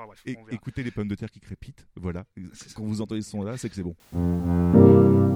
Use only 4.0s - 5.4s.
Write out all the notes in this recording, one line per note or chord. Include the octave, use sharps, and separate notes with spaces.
F2
F2
G2 C3 E3 G3 A#3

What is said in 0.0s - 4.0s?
Enfin, bref, Et- on verra. écoutez les pommes de terre qui crépitent, voilà. C'est Quand vous entendez ce son-là, c'est que c'est bon.